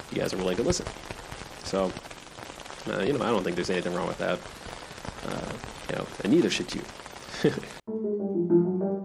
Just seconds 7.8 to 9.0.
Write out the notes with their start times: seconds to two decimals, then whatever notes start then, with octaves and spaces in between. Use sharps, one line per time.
7.87 A3
8.04 G#3
8.19 G3
8.34 F3
8.50 F3
8.65 F#3
8.81 G3